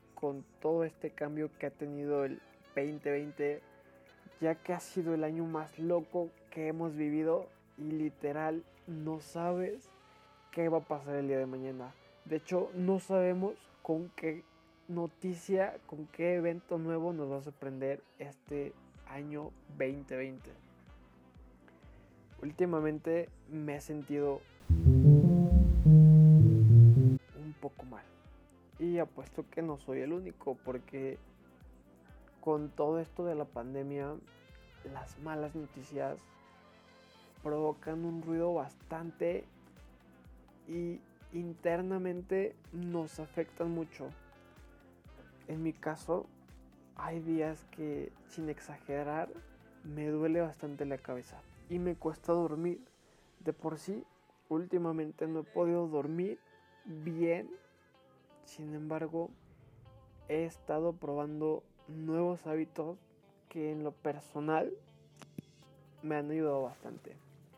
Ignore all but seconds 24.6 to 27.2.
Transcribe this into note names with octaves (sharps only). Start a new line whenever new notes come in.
E2
C3
D3
F3
C2
A1
D#3
A2
A#2
C3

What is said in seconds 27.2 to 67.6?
un poco mal. Y apuesto que no soy el único porque con todo esto de la pandemia, las malas noticias provocan un ruido bastante y internamente nos afectan mucho. En mi caso, hay días que, sin exagerar, me duele bastante la cabeza y me cuesta dormir. De por sí, últimamente no he podido dormir bien. Sin embargo, he estado probando nuevos hábitos que en lo personal me han ayudado bastante.